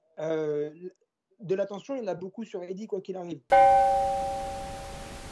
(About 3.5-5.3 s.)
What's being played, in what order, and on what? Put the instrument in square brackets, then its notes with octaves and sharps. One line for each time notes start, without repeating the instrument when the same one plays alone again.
[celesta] C#5 G5